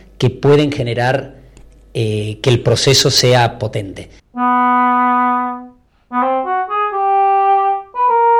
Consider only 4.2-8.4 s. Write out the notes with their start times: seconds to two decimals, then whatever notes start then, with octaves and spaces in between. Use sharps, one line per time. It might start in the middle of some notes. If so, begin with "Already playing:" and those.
4.37 B3
6.13 B3
6.23 C4
6.45 F#4
6.70 G#4
6.93 G4
7.95 B4
8.09 A#4